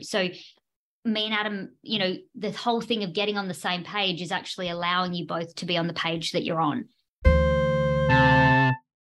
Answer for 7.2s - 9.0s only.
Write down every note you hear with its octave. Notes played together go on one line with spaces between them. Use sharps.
D2 E3 C5
C3 A5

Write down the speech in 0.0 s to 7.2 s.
So, me and Adam, you know, the whole thing of getting on the same page is actually allowing you both to be on the page that you're on